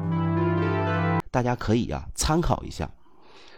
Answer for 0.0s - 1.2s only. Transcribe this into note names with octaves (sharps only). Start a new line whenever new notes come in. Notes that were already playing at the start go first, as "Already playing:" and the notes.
Already playing: G2 E3
E4
F4
G4
A4
B4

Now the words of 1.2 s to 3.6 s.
大家可以啊参考一下。